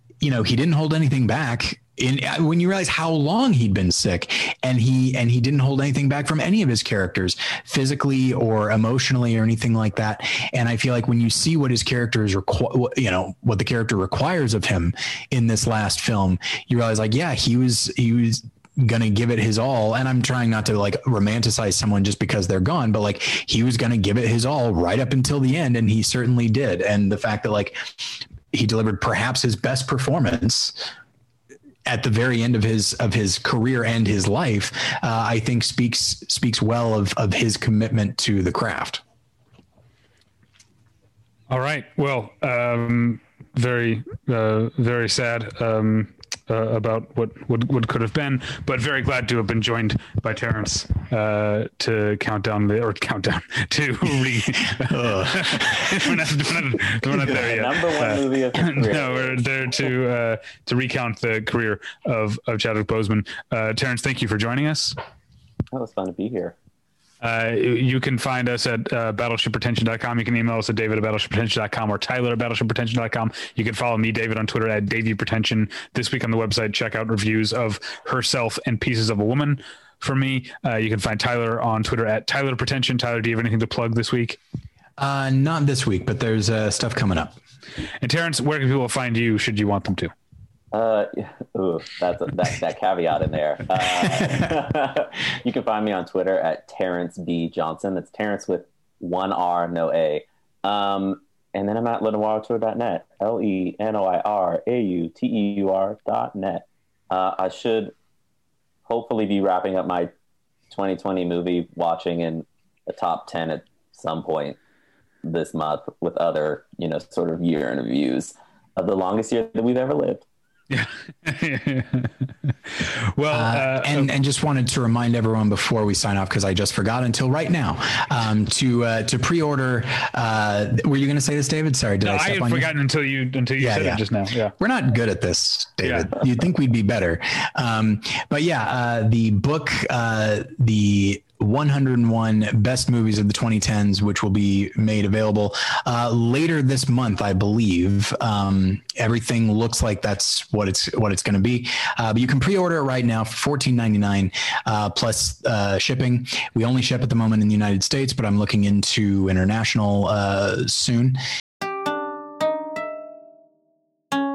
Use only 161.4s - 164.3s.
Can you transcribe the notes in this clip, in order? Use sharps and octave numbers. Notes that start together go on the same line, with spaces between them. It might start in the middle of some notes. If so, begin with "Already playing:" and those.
G4
D4
D#4
E5
C#4